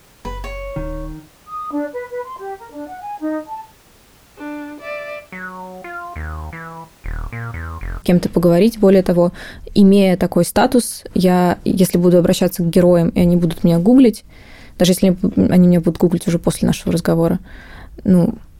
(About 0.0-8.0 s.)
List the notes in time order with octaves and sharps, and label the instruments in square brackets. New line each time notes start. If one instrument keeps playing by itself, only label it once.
[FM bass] F#1 [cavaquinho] B4
[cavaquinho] C#5
[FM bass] D1 [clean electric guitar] D#3
[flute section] D#6
D4
B4
B4
C6
G4
A#4
D4
F#5
G#5
D#4
A5
[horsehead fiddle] D4
D5 E5
[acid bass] F#3
F4
D#2
E3
D#1
A#2
E2
F1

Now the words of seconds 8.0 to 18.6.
кем-то поговорить. Более того, имея такой статус, я, если буду обращаться к героям, и они будут меня гуглить, даже если они меня будут гуглить уже после нашего разговора, ну,